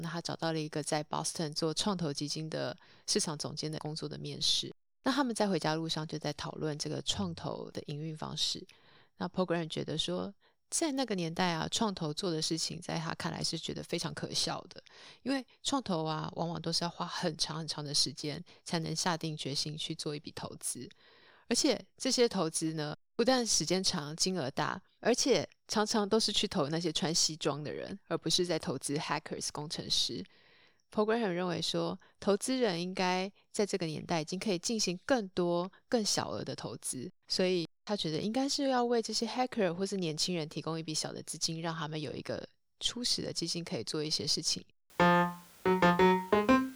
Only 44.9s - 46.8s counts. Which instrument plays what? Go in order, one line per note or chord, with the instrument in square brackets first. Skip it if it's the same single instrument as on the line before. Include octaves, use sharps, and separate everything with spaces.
[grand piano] F3
F#3
F3
F#3
G#3
C4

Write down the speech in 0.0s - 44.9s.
那他找到了一个在 Boston 做创投基金的市场总监的工作的面试。那他们在回家路上就在讨论这个创投的营运方式。那 Program 觉得说，在那个年代啊，创投做的事情在他看来是觉得非常可笑的，因为创投啊，往往都是要花很长很长的时间才能下定决心去做一笔投资，而且这些投资呢。不但时间长、金额大，而且常常都是去投那些穿西装的人，而不是在投资 hackers 工程师。Program 认为说，投资人应该在这个年代已经可以进行更多、更小额的投资，所以他觉得应该是要为这些 hacker 或是年轻人提供一笔小的资金，让他们有一个 初始的基金可以做一些事情。